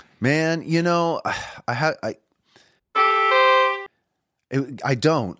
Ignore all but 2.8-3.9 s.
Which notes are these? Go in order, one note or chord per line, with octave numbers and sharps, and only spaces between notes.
G4 A4
C5